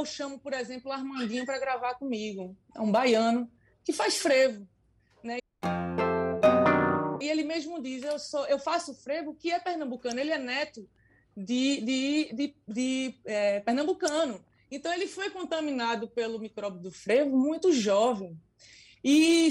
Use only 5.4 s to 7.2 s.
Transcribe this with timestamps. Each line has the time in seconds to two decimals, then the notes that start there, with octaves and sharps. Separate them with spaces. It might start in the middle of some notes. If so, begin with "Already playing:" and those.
5.63 F2 F3
5.98 G4 A4 C5 E5
6.43 F#2 C3 B3 D#5
6.65 D#3 F#3 D4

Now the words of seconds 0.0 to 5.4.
chamo, por exemplo, Armandinho para gravar comigo, é um baiano que faz frevo. Né?